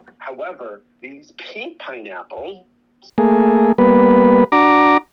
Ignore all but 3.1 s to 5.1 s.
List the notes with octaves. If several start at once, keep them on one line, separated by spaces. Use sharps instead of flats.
A3 A#3 G#4
G3 A#3 B3 B4
D4 F#4 A#5 D6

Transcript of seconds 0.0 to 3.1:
However, these pink pineapples